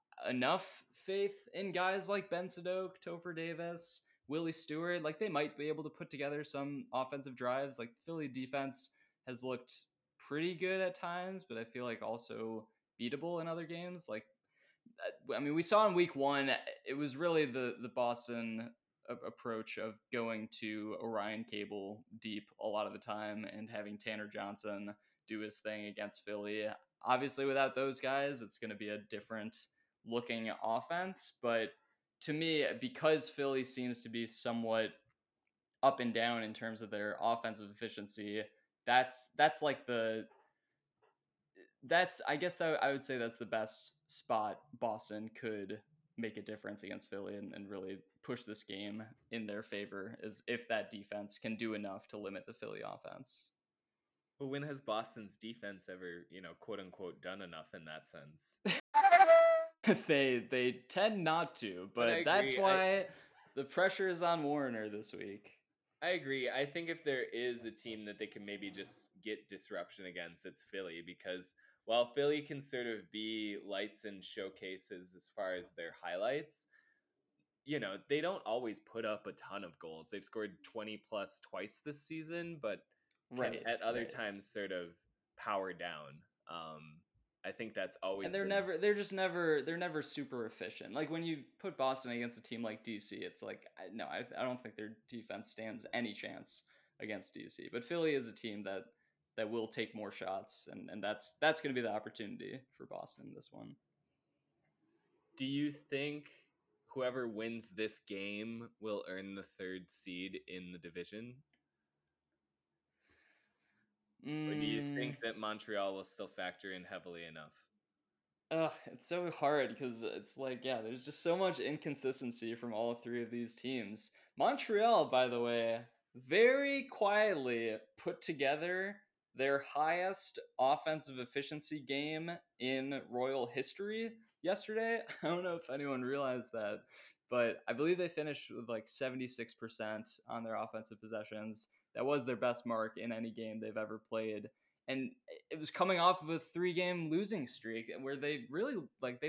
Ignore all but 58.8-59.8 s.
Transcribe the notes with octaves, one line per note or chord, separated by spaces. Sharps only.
A5
G5
F5
G5
E5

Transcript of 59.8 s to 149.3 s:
they they tend not to, but, but that's why I, the pressure is on Warner this week. I agree. I think if there is a team that they can maybe just get disruption against, it's Philly because while Philly can sort of be lights and showcases as far as their highlights, you know, they don't always put up a ton of goals. They've scored 20 plus twice this season, but right, at other right. times sort of power down. Um, I think that's always and they're been... never they're just never they're never super efficient. Like when you put Boston against a team like DC, it's like no, I, I don't think their defense stands any chance against DC. But Philly is a team that that will take more shots, and and that's that's going to be the opportunity for Boston this one. Do you think whoever wins this game will earn the third seed in the division? Mm. Or do you think that Montreal will still factor in heavily enough? Ugh, it's so hard because it's like, yeah, there's just so much inconsistency from all three of these teams. Montreal, by the way, very quietly put together their highest offensive efficiency game in Royal history yesterday. I don't know if anyone realized that, but I believe they finished with like 76% on their offensive possessions. That was their best mark in any game they've ever played. And it was coming off of a three game losing streak where they really like they